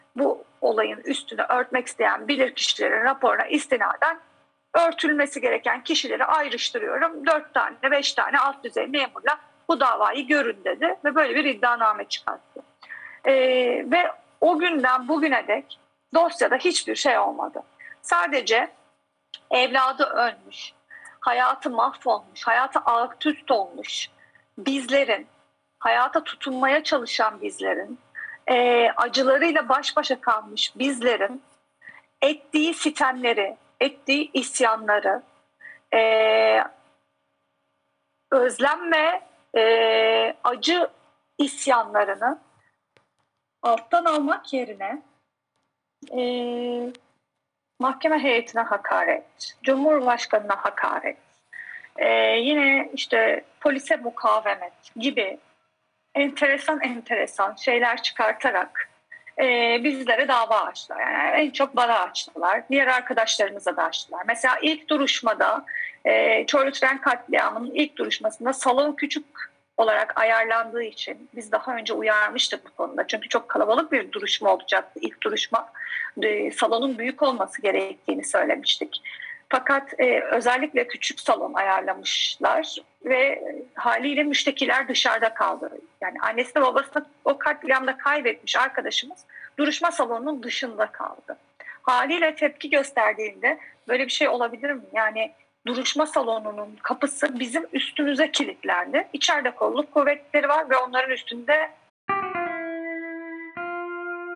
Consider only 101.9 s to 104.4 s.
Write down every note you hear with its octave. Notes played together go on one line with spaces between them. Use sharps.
G4
F#4
F4
E4
F4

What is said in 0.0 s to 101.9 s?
bu olayın üstünü örtmek isteyen bilir kişilerin raporuna istinaden örtülmesi gereken kişileri ayrıştırıyorum. Dört tane, beş tane alt düzey memurla bu davayı görün dedi ve böyle bir iddianame çıkarttı. E, ve o günden bugüne dek dosyada hiçbir şey olmadı. Sadece evladı ölmüş, hayatı mahvolmuş, hayatı alt üst olmuş bizlerin, hayata tutunmaya çalışan bizlerin, e, acılarıyla baş başa kalmış bizlerin ettiği sitemleri, ettiği isyanları, e, özlem ve e, acı isyanlarını alttan almak yerine e, mahkeme heyetine hakaret, cumhurbaşkanına hakaret, e, yine işte polise mukavemet gibi enteresan enteresan şeyler çıkartarak e, bizlere dava açtılar. Yani en çok bana açtılar. Diğer arkadaşlarımıza da açtılar. Mesela ilk duruşmada e, Çorlu Tren katliamının ilk duruşmasında salon küçük olarak ayarlandığı için biz daha önce uyarmıştık bu konuda. Çünkü çok kalabalık bir duruşma olacaktı ilk duruşma. E, salonun büyük olması gerektiğini söylemiştik. Fakat e, özellikle küçük salon ayarlamışlar ve haliyle müştekiler dışarıda kaldı. Yani annesini babasını o katliamda kaybetmiş arkadaşımız duruşma salonunun dışında kaldı. Haliyle tepki gösterdiğinde böyle bir şey olabilir mi? Yani duruşma salonunun kapısı bizim üstümüze kilitlendi. İçeride kolluk kuvvetleri var ve onların üstünde